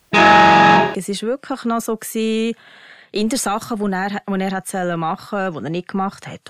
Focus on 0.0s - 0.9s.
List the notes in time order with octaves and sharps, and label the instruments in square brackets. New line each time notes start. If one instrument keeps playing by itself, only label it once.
[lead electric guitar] F#3 G#3 [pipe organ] E4 G#5 A#5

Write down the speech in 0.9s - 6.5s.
Es ist wirklich noch so gewesen, in der Sachen, die er, die er hat machen die er nicht gemacht hat.